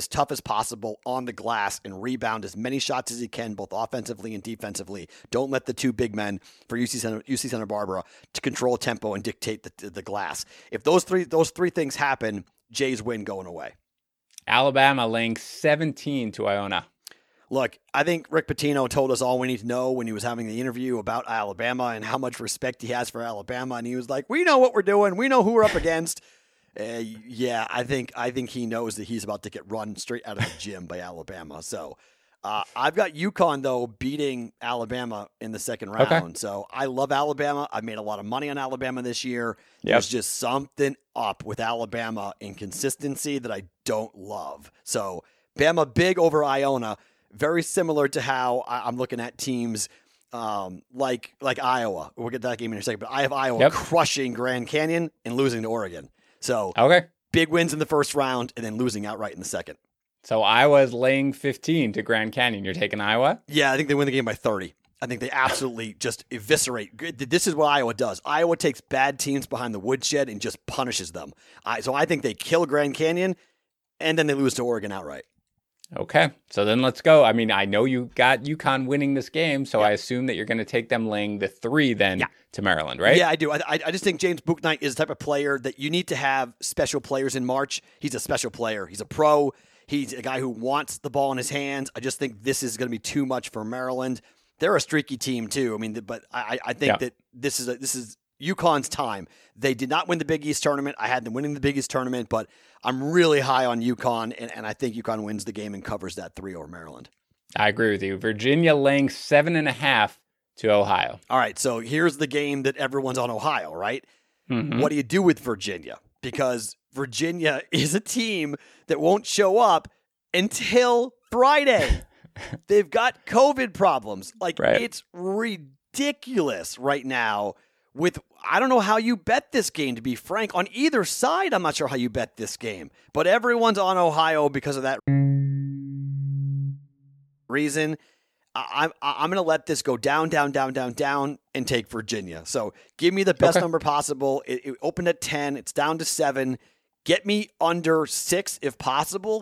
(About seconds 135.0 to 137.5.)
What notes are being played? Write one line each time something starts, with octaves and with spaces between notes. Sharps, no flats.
C#3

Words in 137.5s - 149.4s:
reason I, I, I'm going to let this go down down down down down and take Virginia so give me the best okay. number possible it, it opened at 10 it's down to 7 Get me under six if possible.